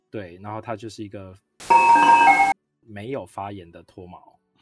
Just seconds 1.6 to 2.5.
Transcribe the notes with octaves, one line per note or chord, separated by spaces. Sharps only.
G4 A#5
A#5
D4
C6
A#5
D4
G5